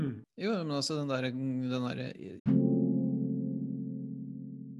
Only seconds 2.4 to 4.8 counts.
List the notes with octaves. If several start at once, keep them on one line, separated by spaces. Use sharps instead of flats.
C#3 F3 F#3 G#3 A3 C4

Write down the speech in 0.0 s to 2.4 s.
Mm. Jo, men altså den der, den der,